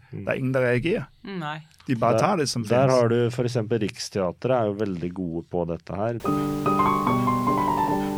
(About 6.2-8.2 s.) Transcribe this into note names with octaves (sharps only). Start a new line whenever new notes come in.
D3 G3 D#6
D3 G3 D#6
C6
C#6
B2 G3 C#6
C6
D3 G3 C6
B5
A#5
A5
D3 G3 A5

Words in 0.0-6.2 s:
Mm. Det er ingen der reagerer. Nei. De bare tar det som Der har du f.eks. Riksteatret er jo veldig gode på dette her.